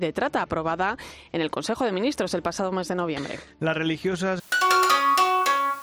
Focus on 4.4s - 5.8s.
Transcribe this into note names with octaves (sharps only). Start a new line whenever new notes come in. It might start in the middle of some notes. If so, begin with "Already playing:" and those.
F#6
F#4
F6
F6
C#4 D#6
F#4
C#4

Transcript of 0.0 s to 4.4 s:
de trata aprobada en el Consejo de Ministros el pasado mes de noviembre. Las religiosas